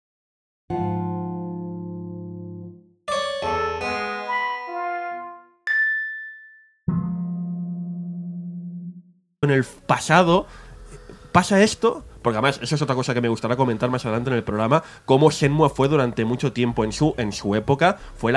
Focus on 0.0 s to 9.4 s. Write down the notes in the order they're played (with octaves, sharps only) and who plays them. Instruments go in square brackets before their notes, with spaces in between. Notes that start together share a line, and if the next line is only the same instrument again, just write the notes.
[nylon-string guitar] G#2 F3 F4 F#5
[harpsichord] C#5 D5
[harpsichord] E2 [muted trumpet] A4
[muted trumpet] G#3 [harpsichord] B3
[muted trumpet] B5
F4
[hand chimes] A6
[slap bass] F3 F#3 G#3 B3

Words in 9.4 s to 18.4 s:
en el pasado pasa esto porque además eso es otra cosa que me gustaría comentar más adelante en el programa cómo Shenmue fue durante mucho tiempo en su en su época fue el